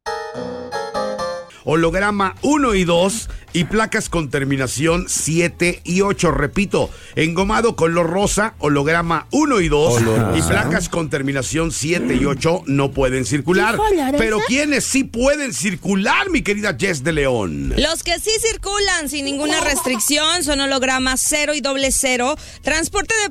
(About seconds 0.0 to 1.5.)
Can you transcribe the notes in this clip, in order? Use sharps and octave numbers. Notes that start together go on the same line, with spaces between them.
A4 A#4 D#5 F#5 G#5 A5
B1 F2 B2
A4 A#4 C#5 F5 G#5
F3 G#3 C4 G#4 C5 D5
F3 F4 C5 A5 D6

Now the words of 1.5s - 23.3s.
holograma 1 y 2 y placas con terminación 7 y 8. Repito, engomado color rosa, holograma 1 y 2 y placas con terminación 7 y 8 no pueden circular. Pero ¿quiénes sí pueden circular, mi querida Jess de León? Los que sí circulan sin ninguna restricción son hologramas 0 y doble 0, transporte de